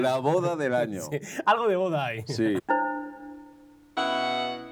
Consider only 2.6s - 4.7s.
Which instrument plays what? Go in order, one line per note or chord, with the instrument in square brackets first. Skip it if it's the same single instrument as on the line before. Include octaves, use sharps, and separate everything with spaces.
[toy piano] D4 E4 C5
[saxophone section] B2 E4 F#5 [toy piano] C#4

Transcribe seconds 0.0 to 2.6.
La Boda del Año. Sí, Algo de boda hay. Sí.